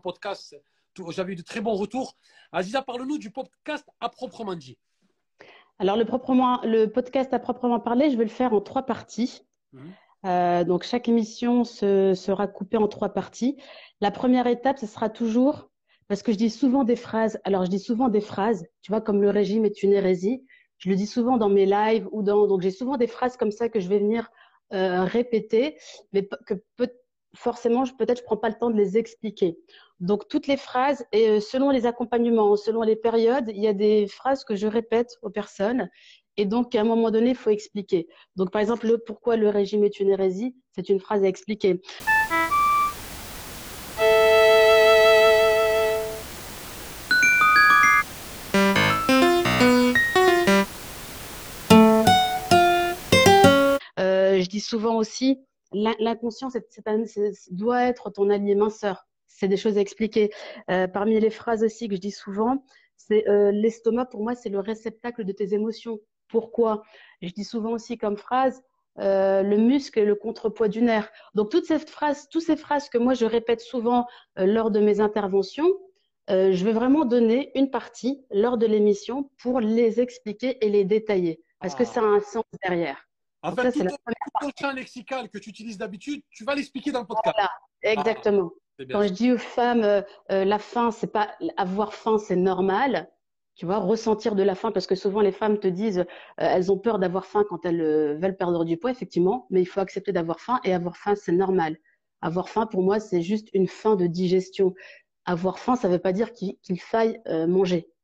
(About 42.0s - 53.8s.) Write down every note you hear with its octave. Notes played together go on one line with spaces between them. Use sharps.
A5
E4
D6
A4 E5
F#6
D7
D#6
G#6
D6
C7
G3
G#1
E6
C4
F4
B1
B3
A#6
F#4
F4
G3
A3
F#5
F4
C5
G4
C#4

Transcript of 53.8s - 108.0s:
Euh, je dis souvent aussi L'inconscient doit être ton allié minceur. C'est des choses à expliquer. Euh, parmi les phrases aussi que je dis souvent, c'est euh, l'estomac pour moi c'est le réceptacle de tes émotions. Pourquoi? Je dis souvent aussi comme phrase euh, le muscle est le contrepoids du nerf. Donc toutes ces phrases, toutes ces phrases que moi je répète souvent euh, lors de mes interventions, euh, je vais vraiment donner une partie lors de l'émission pour les expliquer et les détailler parce que ah. ça a un sens derrière. En fait, tout, le champ lexical que tu utilises d'habitude, tu vas l'expliquer dans le podcast. Voilà, exactement. Ah, Quand je dis aux femmes, euh, euh, la faim, c'est pas avoir faim, c'est normal. Tu vois, ressentir de la faim, parce que souvent les femmes te disent, euh, elles ont peur d'avoir faim quand elles veulent perdre du poids, effectivement. Mais il faut accepter d'avoir faim et avoir faim, c'est normal. Avoir faim, pour moi, c'est juste une faim de digestion. Avoir faim, ça veut pas dire qu'il faille manger.